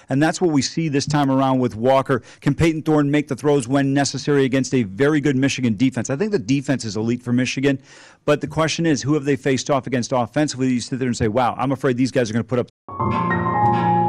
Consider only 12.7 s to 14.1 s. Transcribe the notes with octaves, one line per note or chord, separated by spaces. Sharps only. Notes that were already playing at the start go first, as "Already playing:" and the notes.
C#6
A#2 F3 C6
C6
A#6
C6
G#5
A#2 F3 A#5
G#5